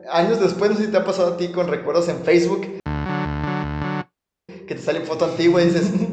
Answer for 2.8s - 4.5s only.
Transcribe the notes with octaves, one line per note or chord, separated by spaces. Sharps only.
D2
D3 F#3
D2
D3 F#3
D2
D3 F#3